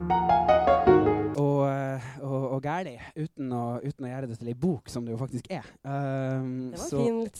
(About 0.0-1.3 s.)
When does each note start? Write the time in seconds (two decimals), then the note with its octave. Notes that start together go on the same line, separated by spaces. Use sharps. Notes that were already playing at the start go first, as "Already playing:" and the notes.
Already playing: D#2 F3
0.10 F#5 A#5
0.29 F5 G#5
0.49 D#5 F#5
0.67 C#5 F5
0.87 G#2 D#3 F#4 A#4
1.06 G#4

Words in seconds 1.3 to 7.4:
og, eh, og, og gæli, uten uten å gjøre det til ei bok, som det jo faktisk er. Um, Det var så- fin litt